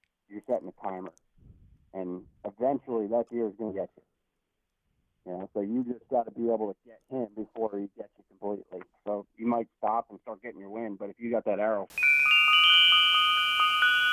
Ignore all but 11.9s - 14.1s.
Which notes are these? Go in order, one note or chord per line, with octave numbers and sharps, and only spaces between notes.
D#7
F#6 D7
D#7
D#6
F7
E7
D#6
F#7
G7
F#6 F#7
D#6
D#6
F#6
D#6
F#6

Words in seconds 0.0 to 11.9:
you're setting a timer, and eventually that deer is going to get you. You know, so you just got to be able to get him before he gets you completely. So you might stop and start getting your wind, but if you got that arrow